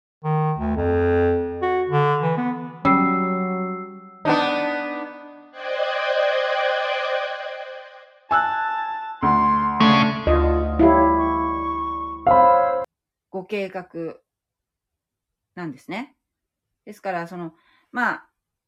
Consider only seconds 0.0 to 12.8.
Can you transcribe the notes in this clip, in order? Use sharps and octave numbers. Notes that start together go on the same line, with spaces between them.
D#3
D2
F2
F#4
D3
E3
B3
F#3 G3 C#4 E6 C7
B3 D4 D#4
C5 D5 D#5 G5 F#6 G#6
G#5 A5 E6 F#6
D2 C6
C#3 A3 D4
D2 F4 D#5
E4 G4 C#5 F5
C#6
C5 C#5 F5 B5 E6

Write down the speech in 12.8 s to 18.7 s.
ご計画なんですね。ですから、その、まあ、